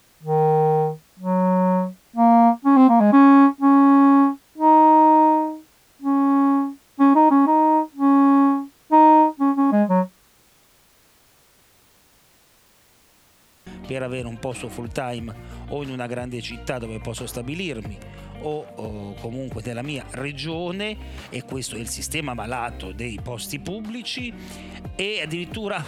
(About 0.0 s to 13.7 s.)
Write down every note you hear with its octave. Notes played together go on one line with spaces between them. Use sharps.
D#3
F#3
A#3
C#4
C4
A#3
G#3
C#4
C#4
D#4
C#4
C#4
D#4
C#4
D#4
C#4
D#4
C#4
C#4
G#3
F#3